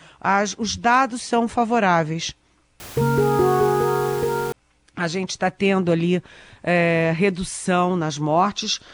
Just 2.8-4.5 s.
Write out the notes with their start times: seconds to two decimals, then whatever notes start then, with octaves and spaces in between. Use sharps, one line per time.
2.97 C#3 A#4
3.01 A#3
3.18 G#4
3.39 F#4
3.60 G#4
3.81 A#4
4.23 A#4